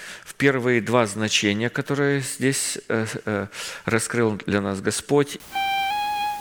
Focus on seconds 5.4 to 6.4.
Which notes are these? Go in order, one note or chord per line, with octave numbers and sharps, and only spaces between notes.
G5
G#5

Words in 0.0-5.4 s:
в первые два значения, которые здесь э, э, раскрыл для нас Господь.